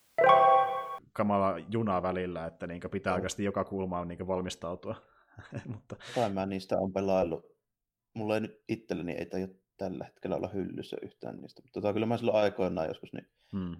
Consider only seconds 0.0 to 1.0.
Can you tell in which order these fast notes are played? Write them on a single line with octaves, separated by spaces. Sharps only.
E5 B4 C5 G5 C#6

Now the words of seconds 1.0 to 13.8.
kamala juna välillä, että niin pitää no. oikeasti joka kulmaan niin valmistautua. Mutta... Tai mä niistä on pelaillut. Mulla ei nyt itselleni ei tällä hetkellä olla hyllyssä yhtään niistä. Mutta tota, kyllä mä silloin aikoinaan joskus, niin hmm.